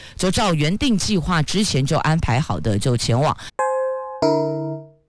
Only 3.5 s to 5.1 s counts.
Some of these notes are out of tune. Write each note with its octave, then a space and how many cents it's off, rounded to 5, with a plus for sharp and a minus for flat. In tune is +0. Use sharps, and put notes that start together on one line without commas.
C5 +0 G#5 +25
D3 -10 E4 -30 A#4 +0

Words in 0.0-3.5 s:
就照原定计划之前就安排好的就前往。